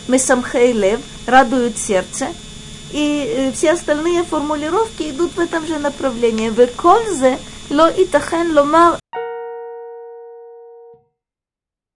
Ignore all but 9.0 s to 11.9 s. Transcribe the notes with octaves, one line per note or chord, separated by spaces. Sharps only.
A#4 F#5 A#5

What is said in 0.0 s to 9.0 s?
месамхей лев, радуют сердце. И э, все остальные формулировки идут в этом же направлении. Векользе ло итахен ломар